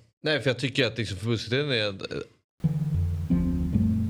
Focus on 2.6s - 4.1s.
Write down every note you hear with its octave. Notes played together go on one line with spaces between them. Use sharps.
D3 E3
F2
F1 D2 F3 C4
F#2 A#2 G3 A3